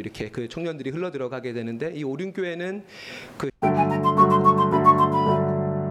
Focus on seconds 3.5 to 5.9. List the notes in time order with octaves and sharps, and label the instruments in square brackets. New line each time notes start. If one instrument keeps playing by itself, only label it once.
[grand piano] G2 D3 F#3 A3 [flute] G5
[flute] G#5
A#5
C6
[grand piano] G2 D3 F#3 A3 [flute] C#6
[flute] C6
C#6
C6
[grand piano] G2 D3 F#3 A3 [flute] B5
[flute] C#6
C6
B5
[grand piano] G2 D3 F#3 A3